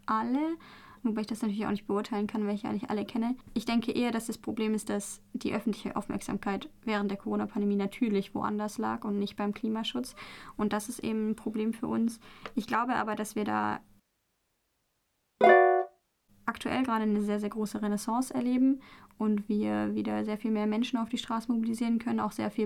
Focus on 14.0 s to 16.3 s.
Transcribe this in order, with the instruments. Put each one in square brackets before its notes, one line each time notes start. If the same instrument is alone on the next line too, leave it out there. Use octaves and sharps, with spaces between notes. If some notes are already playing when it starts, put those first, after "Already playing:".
[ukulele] B4
F5
F#4
D5